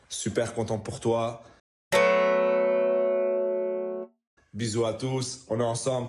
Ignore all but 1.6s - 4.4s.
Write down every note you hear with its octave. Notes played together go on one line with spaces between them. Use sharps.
F#3 A3 B3